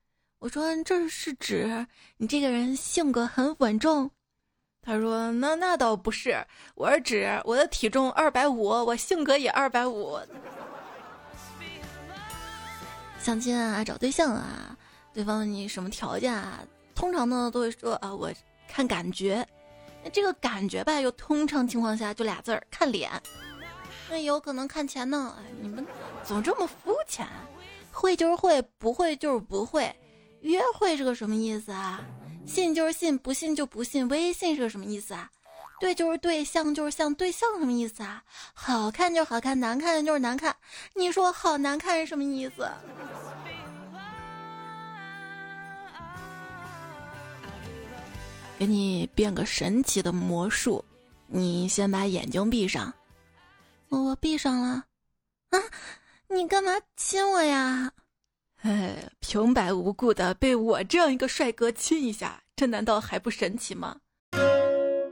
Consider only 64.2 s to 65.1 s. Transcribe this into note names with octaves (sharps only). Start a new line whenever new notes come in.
C#4 D#4 F4